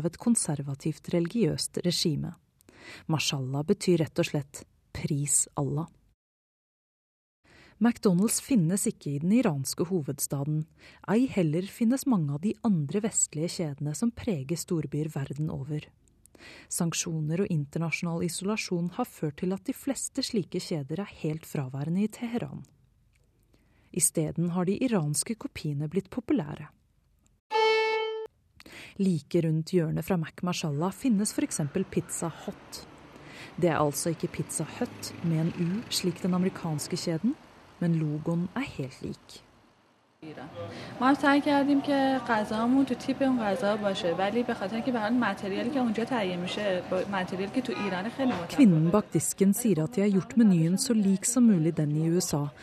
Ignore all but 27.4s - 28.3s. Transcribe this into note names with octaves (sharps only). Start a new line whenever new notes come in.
A4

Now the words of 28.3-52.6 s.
Like rundt hjørnet fra Mac Mashallah finnes f.eks. Pizza Hot. Det er altså ikke Pizza Hut med en U, slik den amerikanske kjeden, men logoen er helt lik. ما سعی کردیم که غذامون تو تیپ اون غذا باشه ولی به خاطر اینکه به متریالی که اونجا تهیه میشه متریالی که تو ایران خیلی Kvinnen bak disken sier at de har gjort menyen så lik som mulig den i USA,